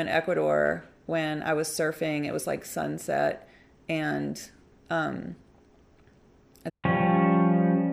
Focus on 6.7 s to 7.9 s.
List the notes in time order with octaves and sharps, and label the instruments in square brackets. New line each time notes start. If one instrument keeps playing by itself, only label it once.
[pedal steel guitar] F3 G3 C#4